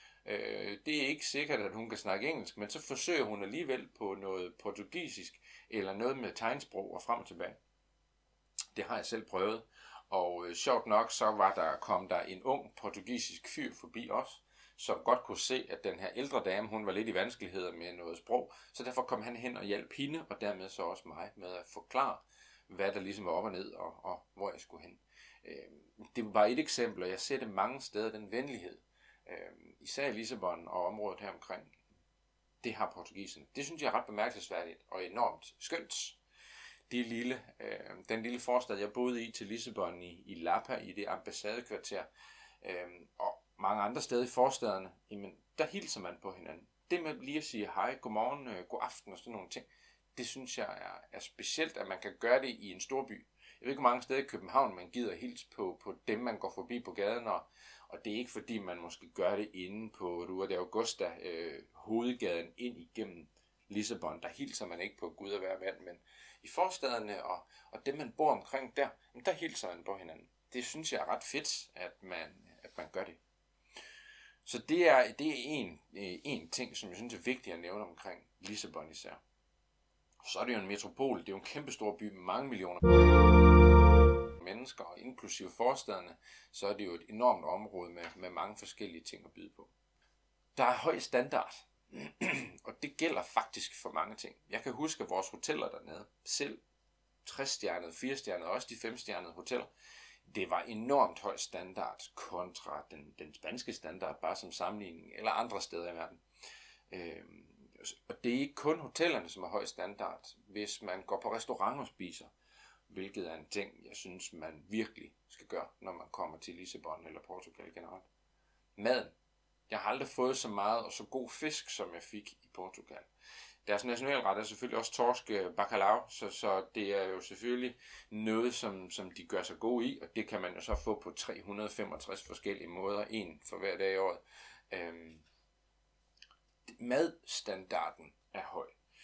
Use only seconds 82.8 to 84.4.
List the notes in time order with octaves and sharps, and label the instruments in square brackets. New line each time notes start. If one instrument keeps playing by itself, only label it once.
[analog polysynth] D2 F3 A#4 D6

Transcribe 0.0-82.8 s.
Øh, det er ikke sikkert, at hun kan snakke engelsk, men så forsøger hun alligevel på noget portugisisk eller noget med tegnsprog og frem og tilbage. Det har jeg selv prøvet, og øh, sjovt nok, så var der, kom der en ung portugisisk fyr forbi os, som godt kunne se, at den her ældre dame, hun var lidt i vanskeligheder med noget sprog, så derfor kom han hen og hjalp hende, og dermed så også mig med at forklare, hvad der ligesom var op og ned, og, og hvor jeg skulle hen. Øh, det var et eksempel, og jeg ser det mange steder, den venlighed, øh, især Lissabon og området her omkring, det har portugiserne. Det synes jeg er ret bemærkelsesværdigt og enormt skønt. Det lille, øh, den lille forstad, jeg boede i til Lissabon i, i Lapa, i det ambassadekvarter, øh, og mange andre steder i forstaderne, jamen, der hilser man på hinanden. Det med lige at sige hej, godmorgen, øh, god aften og sådan nogle ting, det synes jeg er, er specielt, at man kan gøre det i en stor by. Jeg ved ikke, hvor mange steder i København, man gider hilse på, på dem, man går forbi på gaden, og, og det er ikke fordi, man måske gør det inde på Rua de Augusta, øh, hovedgaden ind igennem Lissabon. Der hilser man ikke på Gud og hver mand, men i forstederne og, og dem, man bor omkring der, der hilser man på hinanden. Det synes jeg er ret fedt, at man, at man gør det. Så det er, det er en, øh, en ting, som jeg synes er vigtigt at nævne omkring Lissabon især. Så er det jo en metropol, det er jo en kæmpestor by med mange millioner